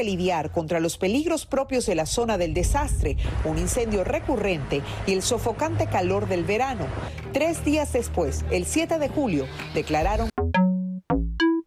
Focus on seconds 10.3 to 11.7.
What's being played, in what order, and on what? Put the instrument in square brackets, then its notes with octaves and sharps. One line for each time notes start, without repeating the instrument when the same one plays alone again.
[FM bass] E2
F#3
A1
E4